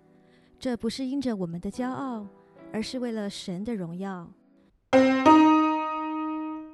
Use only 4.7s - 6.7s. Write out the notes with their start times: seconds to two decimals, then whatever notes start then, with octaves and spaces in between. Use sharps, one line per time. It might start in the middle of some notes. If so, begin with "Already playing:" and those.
4.93 C4
5.26 D#4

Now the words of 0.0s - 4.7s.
这不是因着我们的骄傲，而是为了神的荣耀。